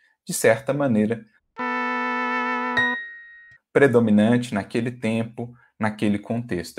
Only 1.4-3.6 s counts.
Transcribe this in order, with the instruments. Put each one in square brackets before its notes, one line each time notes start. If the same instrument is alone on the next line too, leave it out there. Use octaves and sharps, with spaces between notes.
[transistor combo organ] B3 [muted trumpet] A4
[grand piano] A#6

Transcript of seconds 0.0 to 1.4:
de certa maneira,